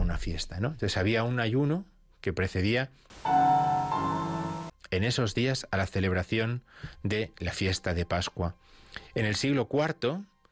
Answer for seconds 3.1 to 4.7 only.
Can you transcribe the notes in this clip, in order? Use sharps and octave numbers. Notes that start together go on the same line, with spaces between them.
F#1 F#2 D#3 F#5 A5
G1 F#2 E3 A5 C6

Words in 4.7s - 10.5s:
en esos días a la celebración de la fiesta de Pascua. En el siglo IV,